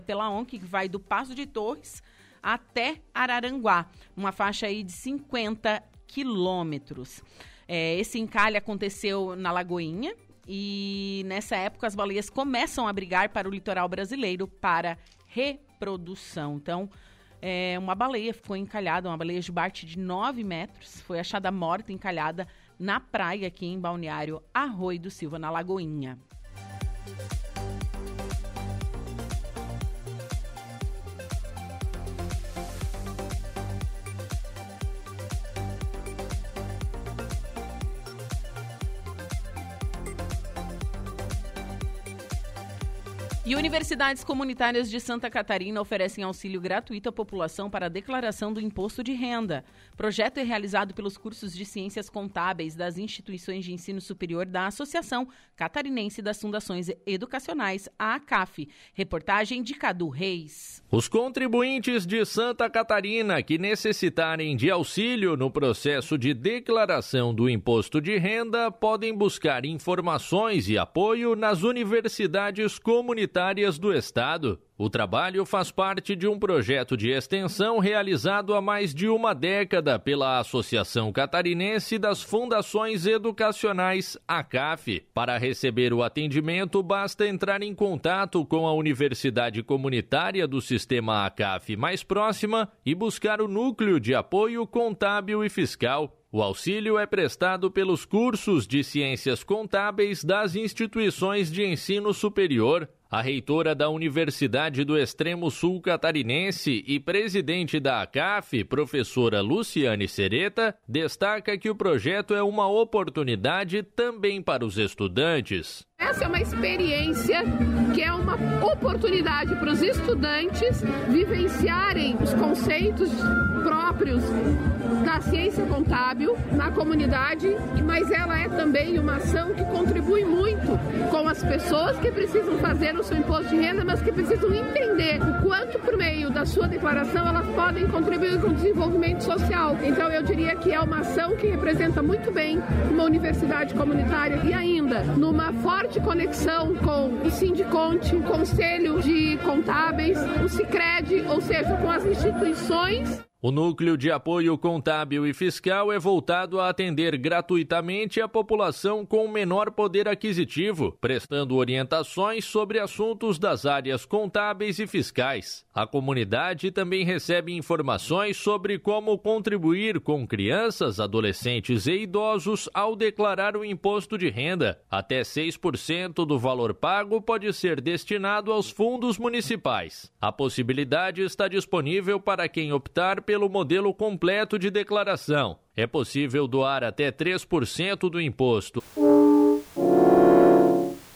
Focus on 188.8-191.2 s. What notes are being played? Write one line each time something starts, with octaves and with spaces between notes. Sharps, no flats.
D4 G#4
B2 D3 F#3 C#4 E4 F4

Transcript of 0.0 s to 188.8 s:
pela ONG, que vai do Passo de Torres até Araranguá, uma faixa aí de 50 quilômetros. É, esse encalhe aconteceu na Lagoinha e nessa época as baleias começam a brigar para o litoral brasileiro para reprodução. Então, é, uma baleia ficou encalhada, uma baleia jubarte de 9 metros, foi achada morta, encalhada na praia aqui em Balneário Arroio do Silva, na Lagoinha. E universidades comunitárias de Santa Catarina oferecem auxílio gratuito à população para a declaração do imposto de renda. O projeto é realizado pelos cursos de Ciências Contábeis das instituições de ensino superior da Associação Catarinense das Fundações Educacionais, a ACAF. Reportagem de Cadu Reis. Os contribuintes de Santa Catarina que necessitarem de auxílio no processo de declaração do imposto de renda podem buscar informações e apoio nas universidades comunitárias do Estado. O trabalho faz parte de um projeto de extensão realizado há mais de uma década pela Associação Catarinense das Fundações Educacionais, ACAF. Para receber o atendimento, basta entrar em contato com a Universidade Comunitária do Sistema ACAF mais próxima e buscar o Núcleo de Apoio Contábil e Fiscal. O auxílio é prestado pelos cursos de Ciências Contábeis das instituições de ensino superior. A reitora da Universidade do Extremo Sul Catarinense e presidente da ACAF, professora Luciane Sereta, destaca que o projeto é uma oportunidade também para os estudantes. Essa é uma experiência que é uma oportunidade para os estudantes vivenciarem os conceitos próprios da ciência contábil na comunidade, mas ela é também uma ação que contribui muito com as pessoas que precisam fazer o seu imposto de renda, mas que precisam entender o quanto por meio da sua declaração elas podem contribuir com o desenvolvimento social. Então eu diria que é uma ação que representa muito bem uma universidade comunitária e ainda numa forte conexão com o Sindiconte, o Conselho de Contábeis, o Sicredi, ou seja, com as instituições o núcleo de apoio contábil e fiscal é voltado a atender gratuitamente a população com menor poder aquisitivo, prestando orientações sobre assuntos das áreas contábeis e fiscais. A comunidade também recebe informações sobre como contribuir com crianças, adolescentes e idosos ao declarar o imposto de renda. Até 6% do valor pago pode ser destinado aos fundos municipais. A possibilidade está disponível para quem optar pelo modelo completo de declaração. É possível doar até 3% do imposto